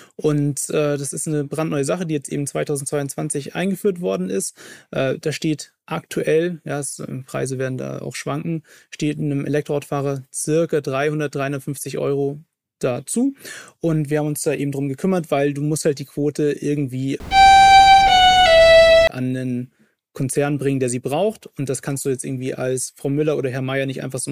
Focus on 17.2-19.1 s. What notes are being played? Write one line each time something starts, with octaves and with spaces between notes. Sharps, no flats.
G5
F#5
E5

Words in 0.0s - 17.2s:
Und äh, das ist eine brandneue Sache, die jetzt eben 2022 eingeführt worden ist. Äh, da steht aktuell, ja, es, äh, Preise werden da auch schwanken, steht einem Elektroautofahrer circa 300, 350 Euro dazu. Und wir haben uns da eben drum gekümmert, weil du musst halt die Quote irgendwie